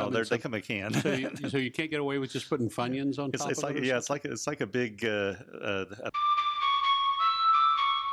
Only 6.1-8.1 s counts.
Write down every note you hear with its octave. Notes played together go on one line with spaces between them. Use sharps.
D6
D6
C#6
C#6
E6
D6
C#6